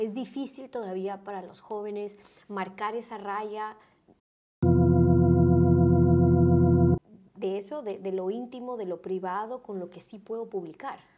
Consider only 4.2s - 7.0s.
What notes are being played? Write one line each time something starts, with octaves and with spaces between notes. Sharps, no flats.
F2 C3 E3 F3 B3 F4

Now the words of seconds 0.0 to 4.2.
Es difícil todavía para los jóvenes marcar esa raya